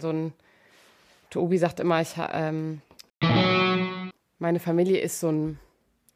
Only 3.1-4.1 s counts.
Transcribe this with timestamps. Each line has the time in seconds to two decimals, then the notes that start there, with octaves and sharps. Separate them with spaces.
3.23 E3
3.29 A#2
3.36 F#3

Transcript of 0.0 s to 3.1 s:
so ein. Tobi sagt immer, ich, ähm,